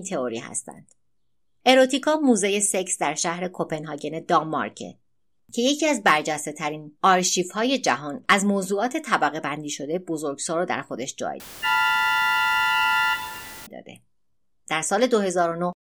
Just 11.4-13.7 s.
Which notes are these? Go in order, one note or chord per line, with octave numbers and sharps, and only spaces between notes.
A5 B5 F6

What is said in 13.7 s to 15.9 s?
داده. در سال 2009